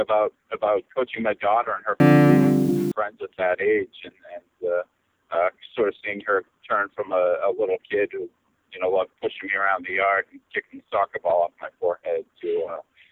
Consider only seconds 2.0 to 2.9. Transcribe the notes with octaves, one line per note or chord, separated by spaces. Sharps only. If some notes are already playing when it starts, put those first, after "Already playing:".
Already playing: D3 F3 C4 F4
G3 C4 F4
G3 D4 F4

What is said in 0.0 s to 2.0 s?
about about coaching my daughter and her